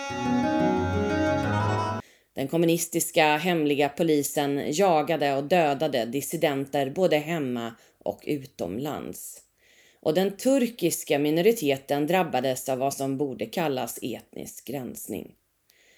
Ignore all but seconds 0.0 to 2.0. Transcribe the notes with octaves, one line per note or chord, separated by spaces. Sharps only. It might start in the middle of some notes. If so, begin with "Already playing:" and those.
Already playing: C#4
B2
B3
C#4 D#4
F#3
F#2
G#3
D#4
C#3
C#4
G#2 B3
D#4
A#3 E4
F#4
E4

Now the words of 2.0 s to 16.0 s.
Den kommunistiska hemliga polisen jagade och dödade dissidenter både hemma och utomlands. Och den turkiska minoriteten drabbades av vad som borde kallas etnisk rensning.